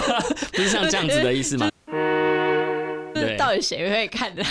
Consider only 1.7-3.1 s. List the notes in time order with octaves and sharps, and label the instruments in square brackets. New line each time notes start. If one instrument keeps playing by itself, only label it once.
[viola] D#3 F#4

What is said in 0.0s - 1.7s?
不是像这样子的意思嘛？